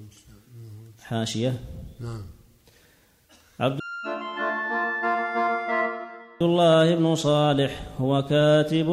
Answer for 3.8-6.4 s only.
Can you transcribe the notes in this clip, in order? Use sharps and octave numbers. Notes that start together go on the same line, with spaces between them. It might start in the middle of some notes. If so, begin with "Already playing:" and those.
Already playing: F6
A3 D4 F4 E6
C6
A3 D4 F4 A5
A#3 F4
A#3 F4 F5
A#3 F4
A#3 F4 E5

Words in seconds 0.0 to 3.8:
حاشية. نعم. عبد